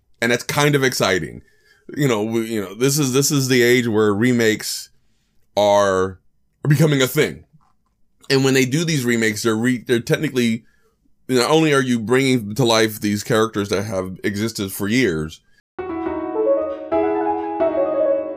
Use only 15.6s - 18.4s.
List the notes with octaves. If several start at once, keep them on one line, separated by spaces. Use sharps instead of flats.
F#4
E4
D#4 F#4
A4
C#5
D#5
E4 G#4 E5
F#5
A5
F#5
G#5
G#5
D#4 F#4 E5
D#5
C#5
D#5
C#5
D#5
C#5